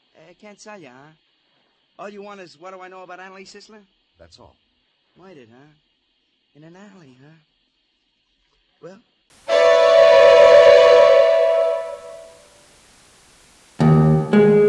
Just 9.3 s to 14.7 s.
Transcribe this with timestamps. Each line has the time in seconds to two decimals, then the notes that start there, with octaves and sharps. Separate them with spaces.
9.49 B4 C#5 D5 E5
13.80 D#2
14.33 G#3